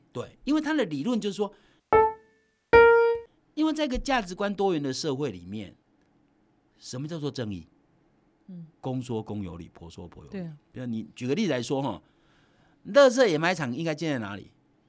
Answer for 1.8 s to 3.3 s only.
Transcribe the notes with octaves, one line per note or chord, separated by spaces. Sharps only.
A4
A#4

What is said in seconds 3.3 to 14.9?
因为在一个价值观多元的社会里面，什么叫做正义？嗯，公说公有理，婆说婆有理。对啊，比如你举个例子来说哈，乐色掩埋场应该建在哪里？